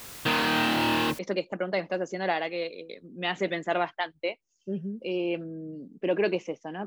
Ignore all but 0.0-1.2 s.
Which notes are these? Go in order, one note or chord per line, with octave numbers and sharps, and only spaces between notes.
A#2 D#3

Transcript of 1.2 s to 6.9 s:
Esto que esta pregunta que me estás haciendo, la verdad que eh, me hace pensar bastante. Em, pero creo que es eso, ¿no?